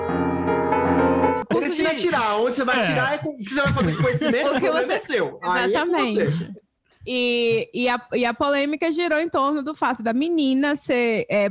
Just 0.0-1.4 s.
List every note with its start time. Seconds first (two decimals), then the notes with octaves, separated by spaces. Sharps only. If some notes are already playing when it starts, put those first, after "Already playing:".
Already playing: F1 G#4 A#4
0.09 F2 C#3 F3
0.47 F1 G#4 A#4
0.72 A4 B4
0.85 F2 C#3 F3
0.98 A#4 C5
1.23 A4 B4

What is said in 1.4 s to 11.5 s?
O Ele curso ensina a de... tirar. Onde você vai É. tirar é com o que você vai fazer com conhecimento, O o que você- é seu. Aí é com você. E, e, a, e a polêmica girou em torno do fato da menina ser, é,